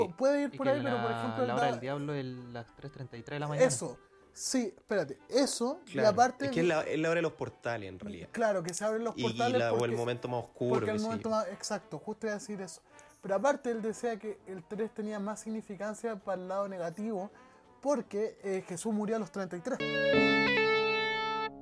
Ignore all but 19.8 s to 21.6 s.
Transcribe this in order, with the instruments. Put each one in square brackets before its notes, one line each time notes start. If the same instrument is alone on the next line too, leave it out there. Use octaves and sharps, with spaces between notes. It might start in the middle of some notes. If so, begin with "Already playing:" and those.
Already playing: [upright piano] D3 A3 [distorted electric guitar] C#5
[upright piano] C#3 G#3 C#4 [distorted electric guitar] A4
[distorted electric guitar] B4
A4